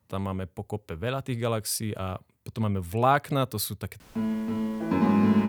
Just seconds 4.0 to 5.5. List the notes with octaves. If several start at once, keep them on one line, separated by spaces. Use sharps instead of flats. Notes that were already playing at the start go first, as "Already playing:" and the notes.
A2
A2
E3
F#2
G#2
A2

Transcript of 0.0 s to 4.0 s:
tam máme pokope veľa tých galaxií a potom máme vlákna, to sú také